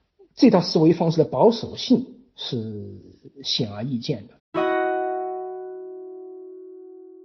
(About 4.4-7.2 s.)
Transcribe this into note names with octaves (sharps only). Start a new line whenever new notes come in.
E4 F#4 D#5 F#5